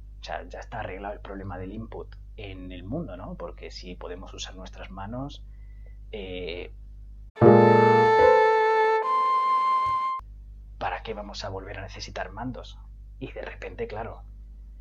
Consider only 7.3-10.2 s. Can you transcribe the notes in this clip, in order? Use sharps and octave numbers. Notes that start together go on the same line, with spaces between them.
A#2 G#3 A4
B4 C5
C6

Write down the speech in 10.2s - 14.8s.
¿para qué vamos a volver a necesitar mandos? Y de repente, claro,